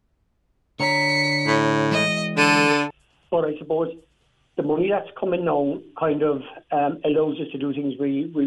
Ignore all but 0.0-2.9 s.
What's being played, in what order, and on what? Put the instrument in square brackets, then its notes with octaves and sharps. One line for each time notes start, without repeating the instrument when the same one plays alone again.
[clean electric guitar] D3 C#5 A#5 [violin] B6 C#7
[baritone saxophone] A2
[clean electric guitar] E3 G#3 [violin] D#5
[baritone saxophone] D3 [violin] A4 D#7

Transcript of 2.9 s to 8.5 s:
but I suppose the money that's coming now kind of um, allows us to do things we, we